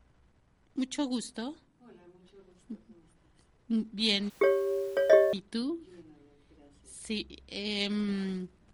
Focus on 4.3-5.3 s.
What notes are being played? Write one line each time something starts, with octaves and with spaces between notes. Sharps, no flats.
G4 C#5
C#5
G4 C#5 D#5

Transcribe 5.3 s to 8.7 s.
¿y tú? Sí, eh,